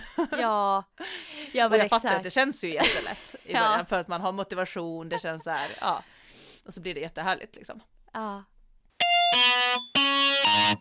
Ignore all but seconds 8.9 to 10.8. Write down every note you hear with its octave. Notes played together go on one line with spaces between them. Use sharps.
F5
B3
C#4
G#2 A#5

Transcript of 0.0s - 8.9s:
Ja, ja men jag fattar att exakt. det känns ju jättelätt i Ja. början för att man har motivation, det känns så här, ja, och så blir det jättehärligt liksom. Ja.